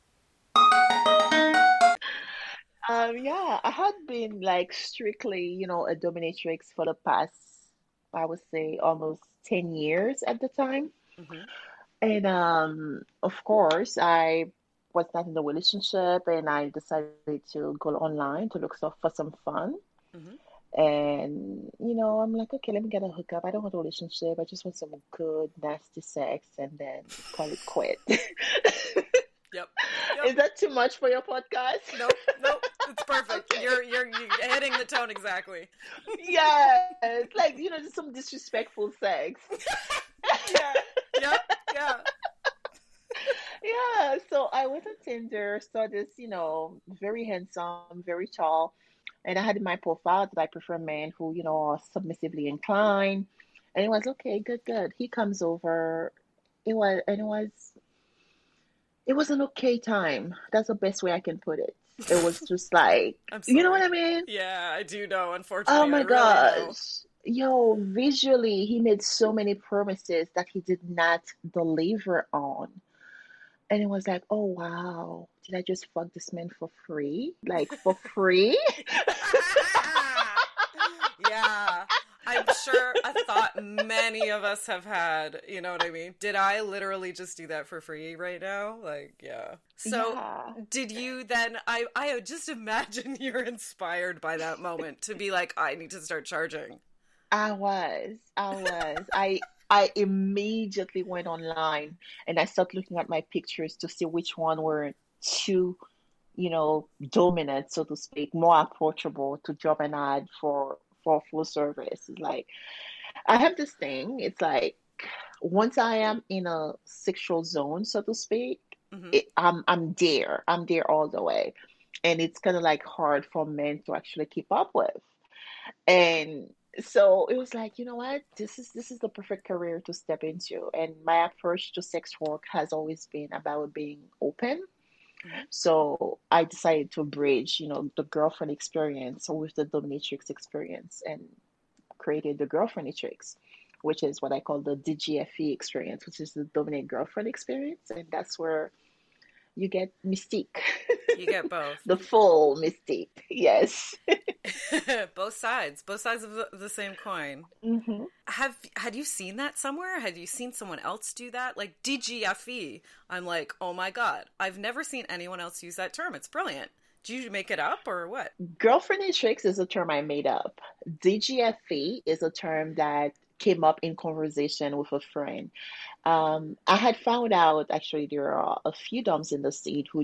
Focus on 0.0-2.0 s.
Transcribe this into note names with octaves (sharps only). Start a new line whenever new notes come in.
D#6
F#5
A#5
D#5
A#5
D#4
F#5
F5